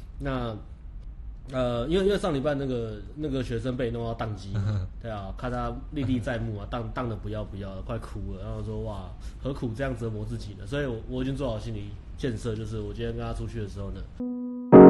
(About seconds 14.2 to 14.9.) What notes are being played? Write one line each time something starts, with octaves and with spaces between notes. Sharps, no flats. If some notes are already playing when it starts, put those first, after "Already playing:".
Already playing: B3
C#3 F#3 A#3 D#4 G#4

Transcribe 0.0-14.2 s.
那。呃，因为因为上礼拜那个那个学生被弄到宕机，对啊，看他历历在目啊，宕宕的不要不要的，快哭了。然后说哇，何苦这样折磨自己呢？所以我我已经做好心理建设，就是我今天跟他出去的时候呢，